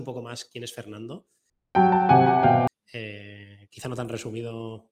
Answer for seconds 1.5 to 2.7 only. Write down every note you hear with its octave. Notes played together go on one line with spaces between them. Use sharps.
F#3 G5 A5
G5 A5
C3 F#5 G#5
F#5 G#5
B2 F5 G5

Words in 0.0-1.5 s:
un poco más quién es Fernando.